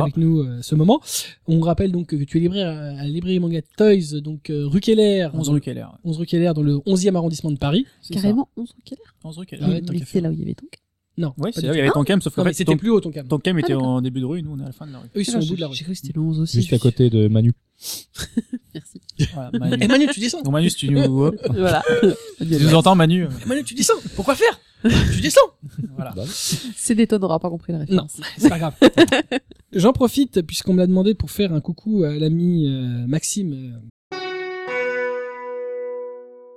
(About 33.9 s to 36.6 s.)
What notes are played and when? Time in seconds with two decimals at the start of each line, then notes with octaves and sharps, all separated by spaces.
34.12 F#4
34.67 B3